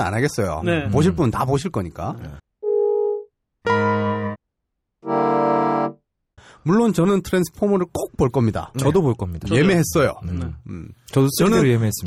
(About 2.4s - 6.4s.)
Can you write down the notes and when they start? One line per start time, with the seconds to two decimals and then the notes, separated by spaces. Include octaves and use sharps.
2.64 G#4 A#4
3.67 G#2 A#4 B5
5.05 D3 G3 A#3 E4 G4 A#4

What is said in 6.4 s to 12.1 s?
물론 저는 트랜스포머를 꼭볼 겁니다. 저도 볼 겁니다. 예매했어요. 네. 음. 저도 저는 예매했습니다.